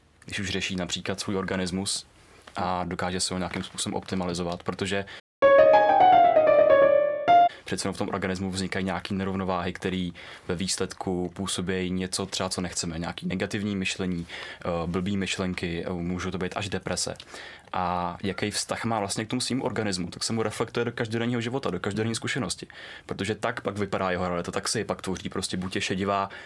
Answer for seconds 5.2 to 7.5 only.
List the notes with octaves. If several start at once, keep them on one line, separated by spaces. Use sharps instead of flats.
C#5
D#5
G#5
G5
F#5
F5
E5
D#5
D5
D#5
C#5
D5
F5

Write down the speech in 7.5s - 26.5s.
přece v tom organismu vznikají nějaké nerovnováhy, které ve výsledku působí něco třeba, co nechceme, nějaký negativní myšlení, blbý myšlenky, můžou to být až deprese a jaký vztah má vlastně k tomu svým organismu, tak se mu reflektuje do každodenního života, do každodenní zkušenosti. Protože tak pak vypadá jeho realita, tak si pak tvoří prostě buď je šedivá